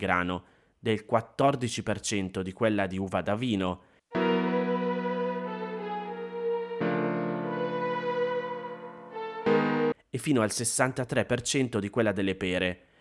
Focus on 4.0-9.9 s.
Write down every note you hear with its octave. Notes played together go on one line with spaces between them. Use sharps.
F#3 B3 E4 A#4
B4
A4
G#4
A#4
C#3 F3 A3 D4
B4
A4
D#3 G#3 B3 A#4